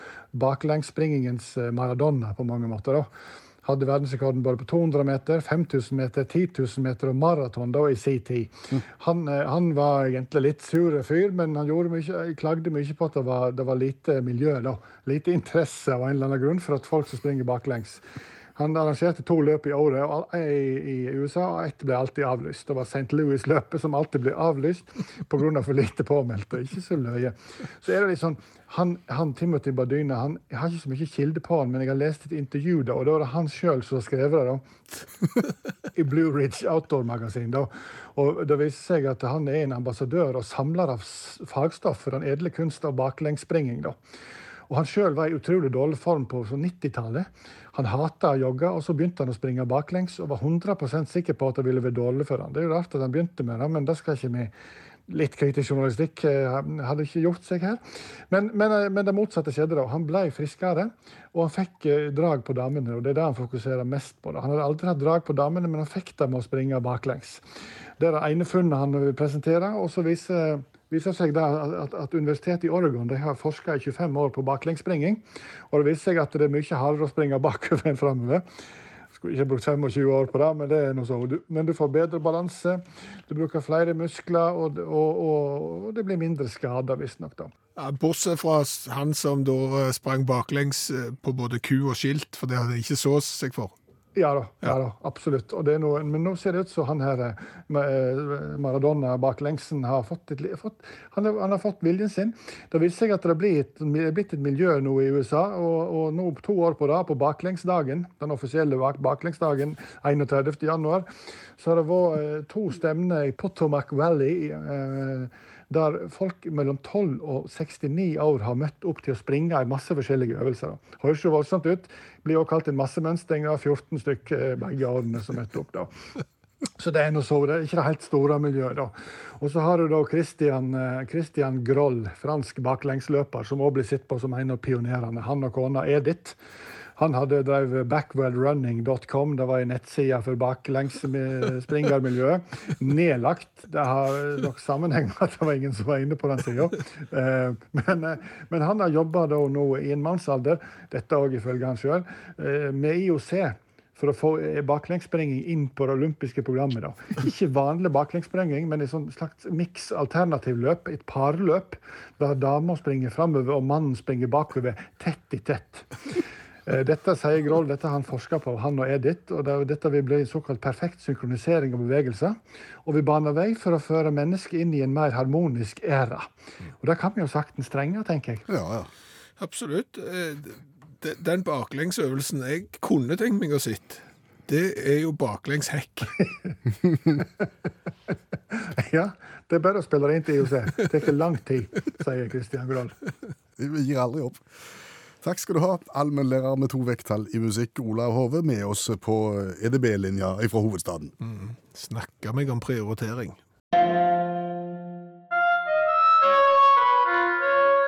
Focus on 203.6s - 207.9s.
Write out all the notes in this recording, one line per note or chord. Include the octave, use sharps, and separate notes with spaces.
F3 F4
F5
D#5
E6
C#5
C#6
B4
F4
C#5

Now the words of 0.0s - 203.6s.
baklengsspringingens eh, Maradona på mange måter, da. Hadde verdensrekorden både på 200 meter, 5000 meter, 10 000 meter og maraton da i sin tid. Han, eh, han var egentlig litt sur fyr, men han mye, klagde mye på at det var, det var lite miljø. da. Lite interesse av en eller annen grunn for at folk som springer baklengs. Han arrangerte to løp i året all- i, USA, og ett ble alltid avlyst. Det var St. Louis-løpet som alltid ble avlyst pga. for lite påmeldte. Ikke så løye. Så er det litt sånn, han, han Timothy Badyna han, Jeg har ikke så mye kilde på han, men jeg har lest et intervju, da, og da var det han sjøl som har skrevet det. da, I Blue Ridge Outdoor-magasin. da, og Det viser seg at han er en ambassadør og samler av fagstoff for den edle kunst av baklengsspringing. da. Og Han sjøl var i utrolig dårlig form på sånn 90-tallet. Han hata å jogge, og så begynte han å springe baklengs og var 100% sikker på at det ville være dårlig for han. Det er jo rart at han begynte med det, men det skal ikke vi Litt kritisk journalistikk eh, hadde ikke gjort seg her. Men, men, eh, men det motsatte skjedde. da. Han ble friskere, og han fikk eh, drag på damene. og Det er det han fokuserer mest på. da. Han hadde aldri hatt drag på damene, men han fikk det med å springe baklengs. Det er det ene funnet han vil presentere. og så viser viser seg at, at Universitetet i Oregon har forska i 25 år på baklengsspringing. Og det viser seg at det er mye hardere å springe bakover enn framover. Skulle ikke brukt 25 år på det, men det er noe så. Du, men du får bedre balanse, du bruker flere muskler, og, og, og, og det blir mindre skader, visstnok. Ja, Bortsett fra han som da eh, sprang baklengs eh, på både ku og skilt, for det hadde ikke så seg for. Ja da, ja. da, absolutt. Er noe, men nå ser det ut som han her eh, eh, Maradona baklengsen har fått, et, fått han, har, han har fått viljen sin. Det viser seg at det blir et, er blitt et miljø nå i USA, og, og nå to år på rad, på baklengsdagen, den offisielle bak, baklengsdagen 31. januar, så har det vært eh, to stevner i Potomac Valley. eh, der folk mellom 12 og 69 år har møtt opp til å springe i masse forskjellige øvelser. Høres jo voldsomt ut. Blir også kalt en massemønstring. av var 14 stykker eh, begge årene som møtte opp. da. Så det er noe så, det er ikke det helt store miljøet. da. Og så har du da Christian, eh, Christian Groll, fransk baklengsløper, som også blir sett på som en av pionerene. Han og kona Edith. Han hadde drevet backwardrunning.com, det var en nettside for baklengsspringermiljøet. Nedlagt. Det har nok sammenheng med at det var ingen som var inne på den sida. Men, eh, men han har jobba nå i en mannsalder, dette òg ifølge han sjøl, med IOC for å få eh, baklengsspringing inn på det olympiske programmet. da. Ikke vanlig baklengsspringing, men et sånn slags miks alternativløp, et parløp, der dama springer framover og mannen springer bakover, tett i tett. Eh, Dette sier Groll, dette har han forska på, han og Edith. og Dette vil bli en såkalt perfekt synkronisering av bevegelser. Og vi baner vei for å føre mennesket inn i en mer harmonisk æra. Og det kan vi jo saktens trenge, tenker jeg. Ja, ja. Absolutt. De- Den baklengsøvelsen jeg kunne tenkt meg å sitte, det er jo baklengshekk. Ja, Det er bare å spille det inn til IOC. Det tar ikke lang tid, sier Christian Grahl. Vi gir aldri opp. Takk skal du ha, allmennlærer med to vekttall i musikk, Olav Hove, med oss på EDB-linja fra hovedstaden. Snakker meg om prioritering.